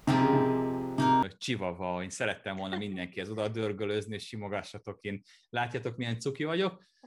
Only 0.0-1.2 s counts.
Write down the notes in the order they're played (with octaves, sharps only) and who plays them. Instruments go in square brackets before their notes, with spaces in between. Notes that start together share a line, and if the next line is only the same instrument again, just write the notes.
[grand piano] C3 [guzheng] F3 G#3 C4 G4 A#4
[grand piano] C#3
C3
[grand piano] C3 [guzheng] A#3 D#4 A#4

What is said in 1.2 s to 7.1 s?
csivava, én szerettem volna mindenkihez oda dörgölözni, és simogassatok, én látjátok, milyen cuki vagyok.